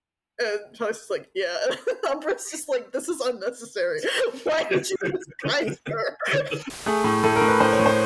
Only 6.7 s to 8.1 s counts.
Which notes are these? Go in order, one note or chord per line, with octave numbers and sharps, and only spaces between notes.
A3 G#4
A2
A2 A4
A#4
A2
B4
A2 C5
C#5
A2
C5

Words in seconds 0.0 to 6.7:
And Powder's just like, yeah. And Umbra's just like, this is unnecessary. Why did you disguise her?